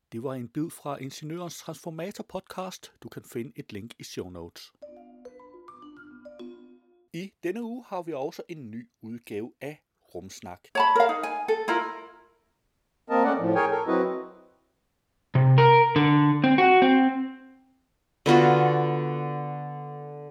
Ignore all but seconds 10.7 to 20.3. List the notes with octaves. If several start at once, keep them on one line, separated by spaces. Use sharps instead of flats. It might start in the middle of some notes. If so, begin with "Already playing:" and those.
C#5 A5 B5
A#4 F5
D#4
G#5
A4
E4 F4 A#4
A#3 C4 A#4 D#5 A5
A3 C#4 D5 F#5
A2 F3
G#4 A#4 C#5 G5 G#5
A4 A#4
F#3 C4 E4 F#4 B4 D#5
C3
A#4
D3
C4
F#4
C4
D3 B3 F4 F#4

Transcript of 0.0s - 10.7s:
Det var en bid fra Ingeniørens Transformator podcast. Du kan finde et link i show notes. I denne uge har vi også en ny udgave af Rumsnak.